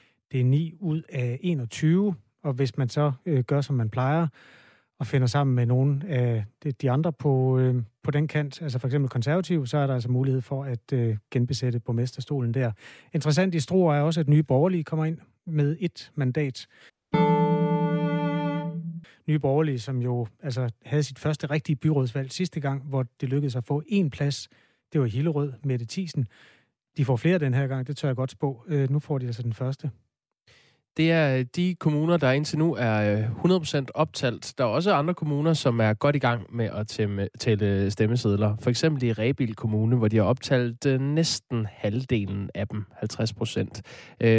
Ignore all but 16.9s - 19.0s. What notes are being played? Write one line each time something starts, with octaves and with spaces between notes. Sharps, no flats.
E3 F3 G3 D4 A4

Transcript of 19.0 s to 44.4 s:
Nye Borgerlige, som jo altså, havde sit første rigtige byrådsvalg sidste gang, hvor det lykkedes at få en plads. Det var Hillerød, Mette Thiesen. De får flere den her gang, det tør jeg godt spå. Øh, nu får de altså den første. Det er øh, de kommuner, der indtil nu er øh, 100% optalt. Der er også andre kommuner, som er godt i gang med at tælle stemmesedler. For eksempel i Rebil Kommune, hvor de har optalt øh, næsten halvdelen af dem, 50%.